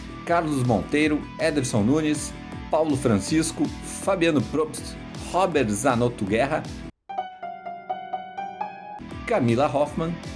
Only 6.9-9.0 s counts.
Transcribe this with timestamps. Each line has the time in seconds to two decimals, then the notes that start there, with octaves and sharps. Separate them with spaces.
7.09 G5
7.18 F#5
7.43 F5
7.66 F5
7.89 F#5
8.13 F#5
8.37 G5
8.61 G#5